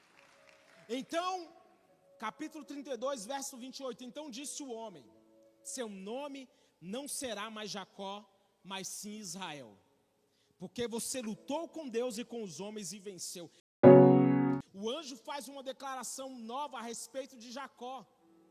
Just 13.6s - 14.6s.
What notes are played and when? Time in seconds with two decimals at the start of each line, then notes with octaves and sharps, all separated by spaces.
13.83 C#3 F#3 B3 F#4 C#5